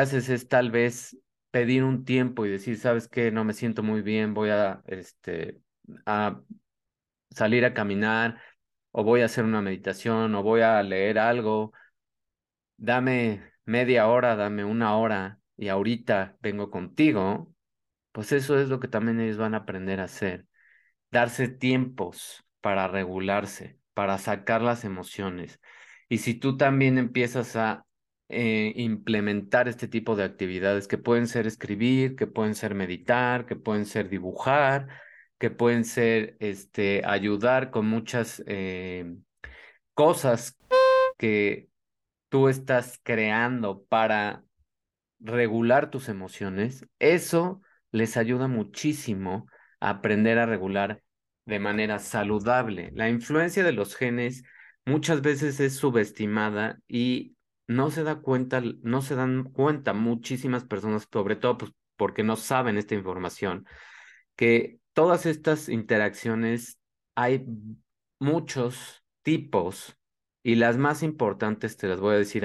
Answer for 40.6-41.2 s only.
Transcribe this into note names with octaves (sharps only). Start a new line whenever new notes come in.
C5